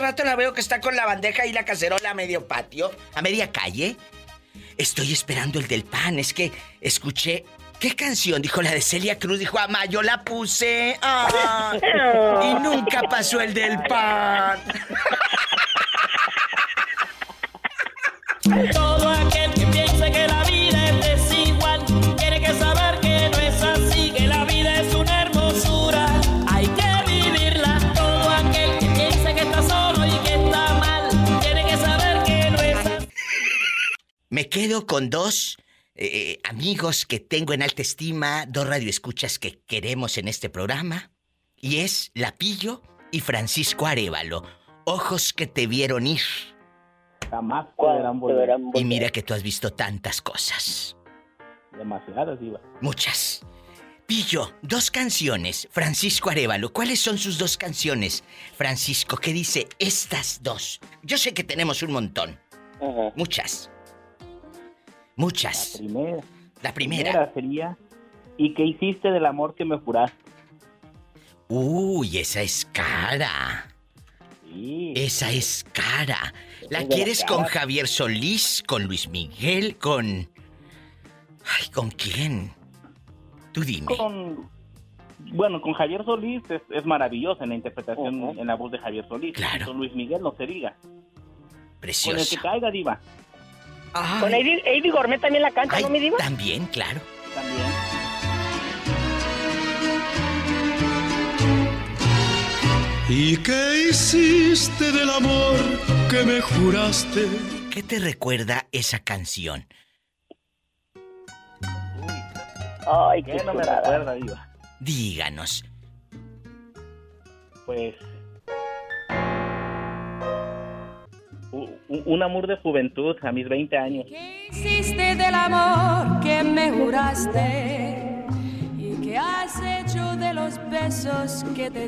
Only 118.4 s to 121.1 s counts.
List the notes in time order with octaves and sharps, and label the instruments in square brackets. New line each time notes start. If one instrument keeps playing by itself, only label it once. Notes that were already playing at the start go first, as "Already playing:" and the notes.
[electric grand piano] A#4 C#5 G#5
A6
[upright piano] F1 C#4 C#5 [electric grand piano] A#1 C7
[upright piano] C5 D#5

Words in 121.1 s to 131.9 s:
un amor de juventud a mis 20 años. hiciste del amor que me juraste? ¿Y qué has hecho de los besos que te